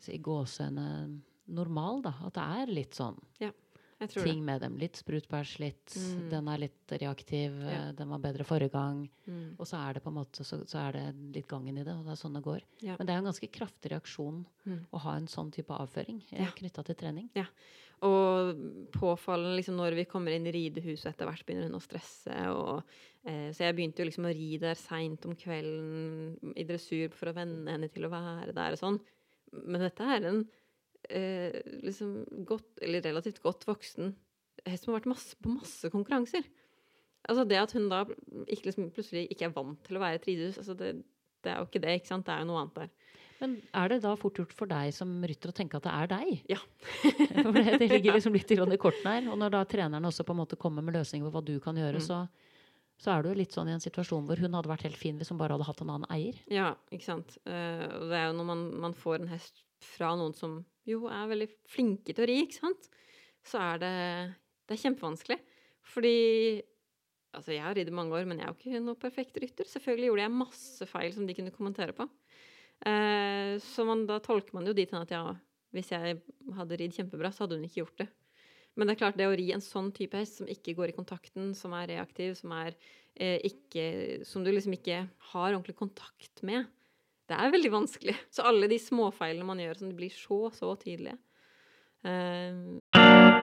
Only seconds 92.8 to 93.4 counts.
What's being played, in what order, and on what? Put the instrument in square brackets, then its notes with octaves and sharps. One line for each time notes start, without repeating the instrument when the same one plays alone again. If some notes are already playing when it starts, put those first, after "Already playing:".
[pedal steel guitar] F#3 A#3 D4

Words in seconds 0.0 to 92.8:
i gåseøyne normal, da. At det er litt sånn Ja, ting med dem. Litt sprutbæsj, litt Mm. Den er litt reaktiv, Ja. eh, den var bedre forrige gang. Mm. Og så er det på en måte så, så er det litt gangen i det, og det er sånn det går. Ja. Men det er en ganske kraftig reaksjon Mm. å ha en sånn type avføring eh, Ja. knytta til trening. Og påfallende liksom når vi kommer inn i ridehuset etter hvert, begynner hun å stresse. Og, eh, så jeg begynte jo liksom å ri der seint om kvelden i dressur for å venne henne til å være der og sånn. Men dette er en eh, liksom godt, eller relativt godt voksen hest som har vært masse, på masse konkurranser. Altså det at hun da ikke liksom, plutselig ikke er vant til å være et ridehus, altså det, det er jo ikke det, ikke sant? Det er jo noe annet der. Men er det da fort gjort for deg som rytter å tenke at det er deg? Ja. For det, det ligger liksom litt i kortene her. Og når da treneren også på en måte kommer med løsninger på hva du kan gjøre, Mm. så, så er du jo litt sånn i en situasjon hvor hun hadde vært helt fin hvis hun bare hadde hatt en annen eier. Ja, ikke sant. Eh, og det er jo når man, man får en hest fra noen som jo er veldig flinke til å ri, ikke sant, så er det, det er kjempevanskelig. Fordi Altså, jeg har ridd i mange år, men jeg er jo ikke noe perfekt rytter. Selvfølgelig gjorde jeg masse feil som de kunne kommentere på. Eh, så man, da tolker man jo dit hen at ja, hvis jeg hadde ridd kjempebra, så hadde hun ikke gjort det. Men det er klart, det å ri en sånn type hest som ikke går i kontakten, som er reaktiv, som er eh, ikke Som du liksom ikke har ordentlig kontakt med, det er veldig vanskelig. Så alle de småfeilene man gjør, som de blir så, så tydelige. Eh,